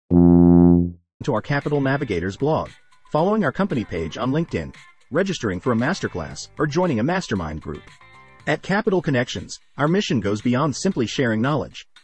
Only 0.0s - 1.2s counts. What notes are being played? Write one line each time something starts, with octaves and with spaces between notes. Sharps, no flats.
F2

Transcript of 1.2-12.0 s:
to our Capital Navigators blog, following our company page on LinkedIn, registering for a masterclass, or joining a mastermind group. At Capital Connections, our mission goes beyond simply sharing knowledge.